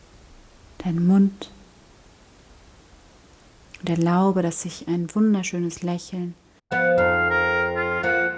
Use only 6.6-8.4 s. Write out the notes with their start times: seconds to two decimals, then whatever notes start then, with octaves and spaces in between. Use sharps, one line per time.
6.72 F3 B3 F#5
6.98 F2 D#4 F5
7.30 A#4
7.75 F4
8.03 F3 A#3 F#5